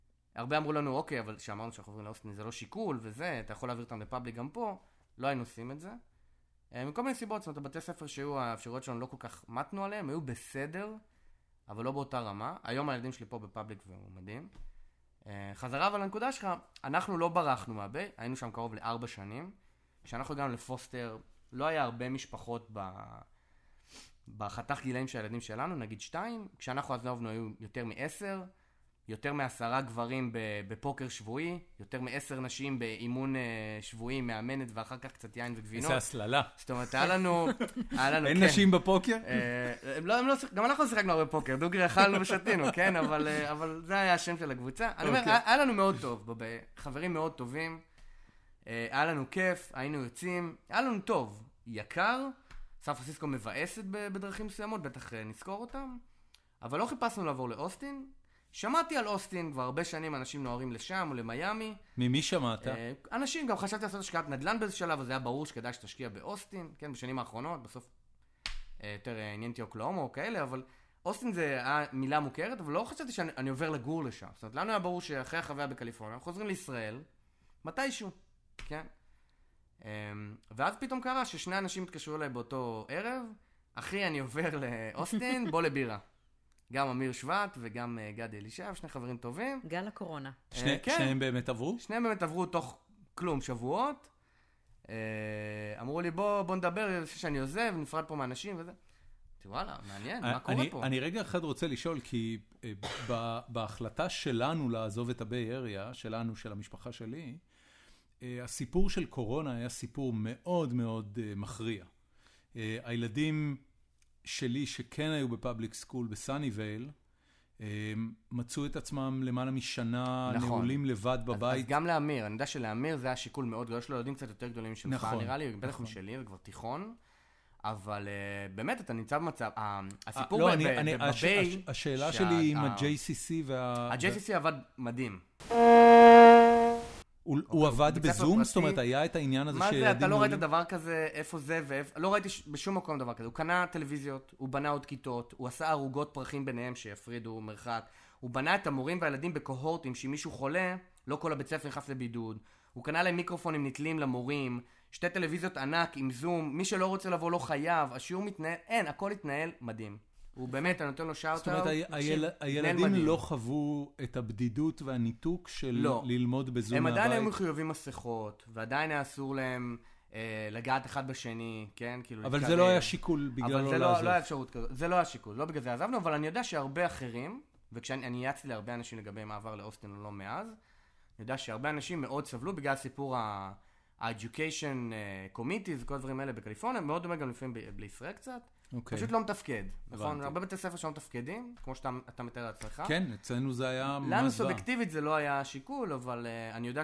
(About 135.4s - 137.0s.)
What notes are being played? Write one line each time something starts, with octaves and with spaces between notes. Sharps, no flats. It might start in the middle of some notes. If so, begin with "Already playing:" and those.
A#3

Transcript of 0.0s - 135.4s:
הרבה אמרו לנו, אוקיי, אבל כשאמרנו שאנחנו עוברים לאוסטין זה לא שיקול וזה, אתה יכול להעביר אותם לפאבליק גם פה, לא היינו עושים את זה. אה, מכל מיני סיבות, זאת אומרת, הבתי ספר שהיו, האפשרויות שלנו לא כל כך מתנו עליהם, היו בסדר, אבל לא באותה רמה. היום הילדים שלי פה בפאבליק והוא מדהים. אה, חזרה אבל לנקודה שלך, אנחנו לא ברחנו מהביי, היינו שם קרוב לארבע שנים. כשאנחנו הגענו לפוסטר, לא היה הרבה משפחות ב... בחתך גילאים של הילדים שלנו, נגיד שתיים, כשאנחנו עזבנו היו יותר מעשר, יותר מעשרה גברים בפוקר שבועי, יותר מעשר נשים באימון אה, שבועי, מאמנת, ואחר כך קצת יין וגבינות. איזה הסללה. זאת אומרת, היה לנו, היה לנו, אין כן. נשים בפוקר? אה, הם לא, הם לא, גם אנחנו שיחקנו הרבה פוקר, דוגרי אכלנו ושתינו, כן? אבל, אה, אבל זה היה השם של הקבוצה. אני אומר, אוקיי. היה לנו מאוד טוב, חברים מאוד טובים, היה לנו כיף, היינו יוצאים, היה לנו טוב. יקר, סן פרנסיסקו מבאסת בדרכים מסוימות, בטח נזכור אותם, אבל לא חיפשנו לעבור לאוסטין. שמעתי על אוסטין, כבר הרבה שנים אנשים נוהרים לשם או למיאמי. ממי שמעת? אה, אנשים, גם חשבתי לעשות השקעת נדל"ן באיזה שלב, אז היה ברור שכדאי שתשקיע באוסטין, כן, בשנים האחרונות, בסוף אה, יותר אה, עניין אותי אוקלאומה או כאלה, אבל אוסטין זה היה מילה מוכרת, אבל לא חשבתי שאני אני עובר לגור לשם. זאת אומרת, לנו היה ברור שאחרי החוויה בקליפורניה, אנחנו חוזרים לישראל, מתישהו, כן? אה, ואז פתאום קרה ששני אנשים התקשרו אליי באותו ערב, אחי, אני עובר לאוסטין, בוא לבירה. גם אמיר שבט וגם אה, גדי אלישב, שני חברים טובים. גל הקורונה. שני- אה, כן. שניהם באמת עברו? שניהם באמת עברו תוך כלום, שבועות. אה, אמרו לי, בוא, בוא נדבר לפני שאני עוזב, נפרד פה מאנשים וזה. אמרתי, וואלה, מעניין, מה קורה אני, פה? אני רגע אחד רוצה לשאול, כי ב- בהחלטה שלנו לעזוב את הביי אריה, שלנו, של המשפחה שלי, הסיפור של קורונה היה סיפור מאוד מאוד מכריע. הילדים שלי שכן היו בפאבליק סקול בסאניווייל, מצאו את עצמם למעלה משנה נכון. נעולים לבד בבית. אז, אז גם לאמיר, אני יודע שלאמיר זה היה שיקול מאוד גדול, יש לו ילדים קצת יותר גדולים משלך, נכון, נראה לי, בטח נכון. משלי, וכבר תיכון. אבל uh, באמת, אתה נמצא במצב, uh, הסיפור לא, בביי... השאלה שלי עם ה-JCC וה... ה-JCC עבד מדהים.